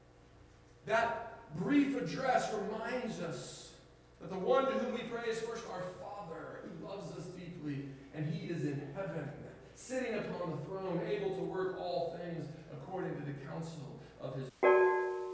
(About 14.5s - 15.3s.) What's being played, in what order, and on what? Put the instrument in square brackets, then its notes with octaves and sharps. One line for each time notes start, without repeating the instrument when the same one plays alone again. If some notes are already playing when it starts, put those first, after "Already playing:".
[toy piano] F#4 A#4 D5 A5 C6